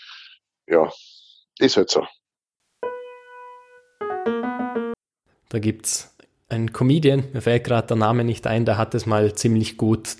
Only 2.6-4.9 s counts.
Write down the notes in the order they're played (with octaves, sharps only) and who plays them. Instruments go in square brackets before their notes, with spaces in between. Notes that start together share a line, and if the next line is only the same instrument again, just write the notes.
[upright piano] B4
G#4
F#4
A#3
B3
B3
A#3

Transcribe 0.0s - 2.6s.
Ja, ist halt so.